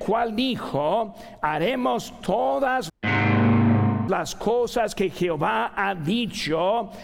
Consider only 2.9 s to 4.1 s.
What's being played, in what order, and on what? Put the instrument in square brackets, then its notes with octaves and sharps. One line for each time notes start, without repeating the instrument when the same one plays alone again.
[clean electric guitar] G#2 C3 [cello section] A#3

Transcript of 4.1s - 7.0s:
las cosas que Jehová ha dicho